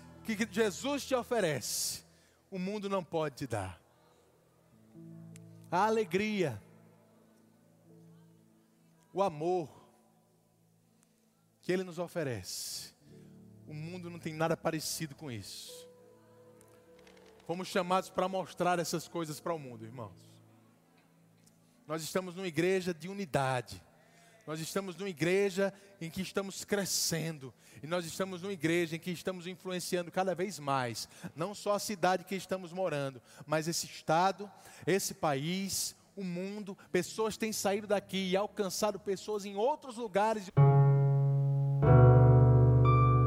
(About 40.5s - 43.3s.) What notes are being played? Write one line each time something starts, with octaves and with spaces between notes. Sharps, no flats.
C#3
D2 B2
D6